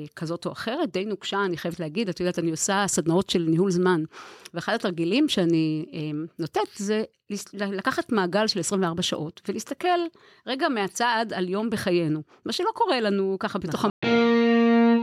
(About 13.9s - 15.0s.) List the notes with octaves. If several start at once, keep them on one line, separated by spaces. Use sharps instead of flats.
A#3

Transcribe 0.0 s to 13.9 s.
כזאת או אחרת, די נוקשה, אני חייבת להגיד, את יודעת, אני עושה סדנאות של ניהול זמן, ואחד התרגילים שאני אה, נותנת זה לקחת מעגל של 24 שעות, ולהסתכל רגע מהצד על יום בחיינו, מה שלא קורה לנו ככה בתוך נכון.